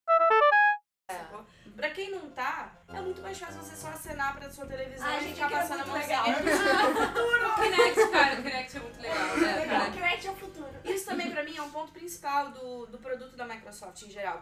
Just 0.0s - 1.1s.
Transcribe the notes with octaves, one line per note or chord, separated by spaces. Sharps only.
E5
E5
A4
D5
G#5